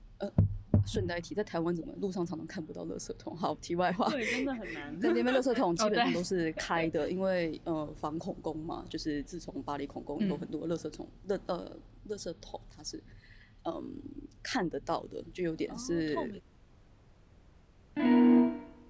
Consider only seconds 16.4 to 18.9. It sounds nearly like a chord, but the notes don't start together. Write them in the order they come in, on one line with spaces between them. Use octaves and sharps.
D4 E4 B3 A#4